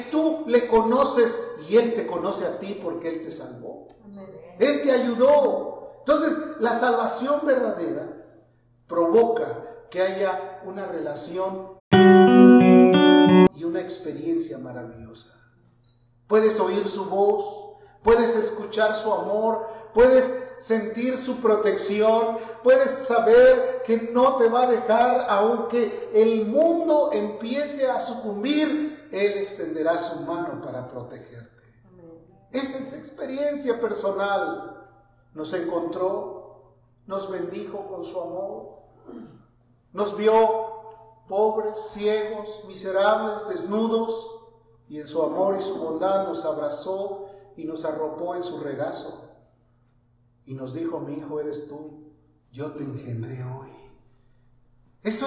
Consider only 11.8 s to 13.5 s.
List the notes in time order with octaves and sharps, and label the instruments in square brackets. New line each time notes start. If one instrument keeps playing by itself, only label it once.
[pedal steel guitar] G3 F#4
B3
F#3
D4
F#3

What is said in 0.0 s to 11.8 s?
tú le conoces y Él te conoce a ti porque Él te salvó. Él te ayudó. Entonces, la salvación verdadera provoca que haya una relación